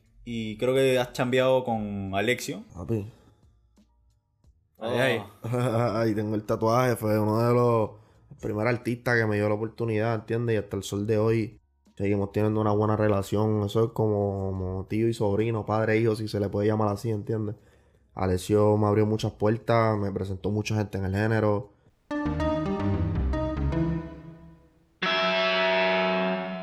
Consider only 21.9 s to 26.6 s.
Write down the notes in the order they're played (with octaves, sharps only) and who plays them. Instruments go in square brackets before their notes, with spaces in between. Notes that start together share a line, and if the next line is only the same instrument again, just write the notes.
[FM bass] D4
D#2
D#4
G3
G2
E2
C2
D#4
C#2
E3
[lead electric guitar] F#3 E5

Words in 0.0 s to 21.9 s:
y creo que has chambeado con Alexio. Papi. Ay, ay. Ahí tengo el tatuaje, fue uno de los primeros artistas que me dio la oportunidad, ¿entiendes? Y hasta el sol de hoy seguimos teniendo una buena relación. Eso es como, como tío y sobrino, padre e hijo, si se le puede llamar así, ¿entiendes? Alessio me abrió muchas puertas, me presentó mucha gente en el género.